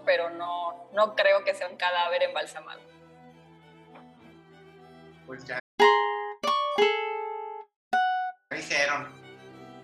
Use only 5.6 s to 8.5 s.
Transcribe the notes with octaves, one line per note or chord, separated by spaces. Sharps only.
G#4 A#5 C6
D5 C#6
G#4 A4
F#5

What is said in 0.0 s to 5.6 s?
pero no, no creo que sea un cadáver embalsamado. Pues ya